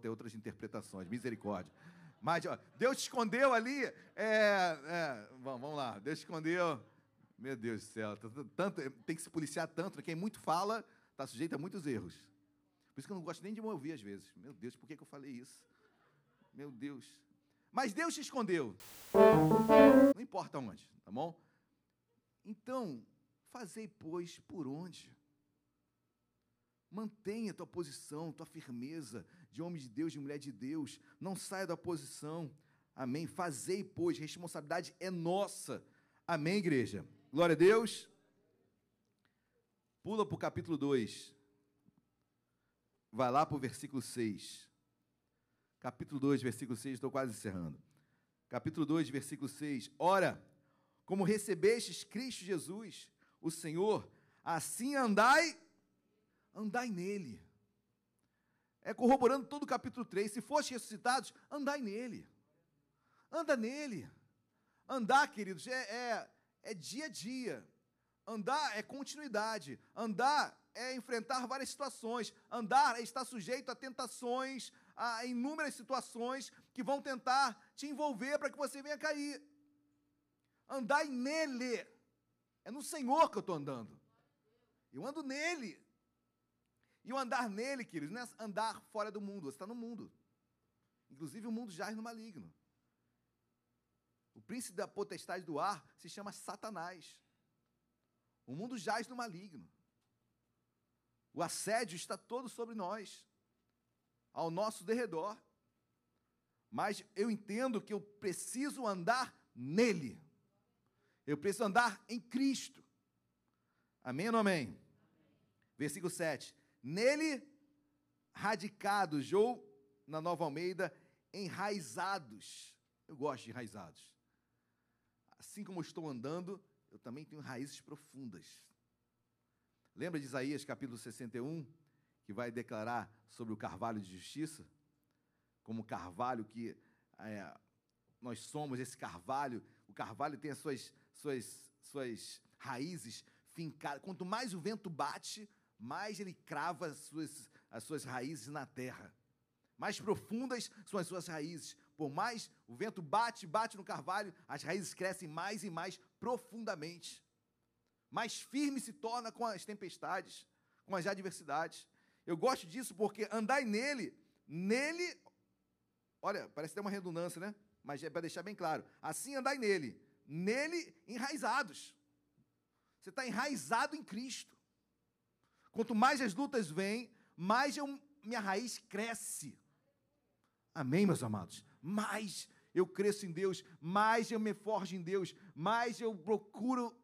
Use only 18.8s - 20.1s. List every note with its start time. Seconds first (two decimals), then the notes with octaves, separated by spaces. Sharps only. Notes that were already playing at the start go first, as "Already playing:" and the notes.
19.14 G3 A3
19.33 D#3
19.51 A3
19.69 A3 D4
19.78 C#4
19.88 C4
19.96 C#4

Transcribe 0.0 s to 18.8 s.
ter outras interpretações. Misericórdia. Mas, ó, Deus te escondeu ali. É, é, vamos, vamos lá. Deus te escondeu. Meu Deus do céu. Tanto, tem que se policiar tanto. né? Quem muito fala está sujeito a muitos erros. Por isso que eu não gosto nem de me ouvir às vezes. Meu Deus, por que, que eu falei isso? Meu Deus. Mas Deus te escondeu,